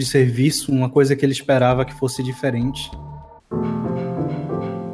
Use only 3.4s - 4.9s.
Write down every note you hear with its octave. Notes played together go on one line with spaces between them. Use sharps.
E2 B2 A3
C3 F3 C4 F4
E2 D3 F3 B3 E4
A2 F3 A3 C4 G4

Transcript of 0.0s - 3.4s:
de serviço, uma coisa que ele esperava que fosse diferente.